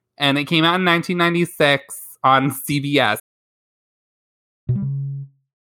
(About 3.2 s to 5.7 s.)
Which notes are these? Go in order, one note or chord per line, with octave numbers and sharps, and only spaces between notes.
B2
G3
C#3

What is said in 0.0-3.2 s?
and it came out in 1996 on CBS.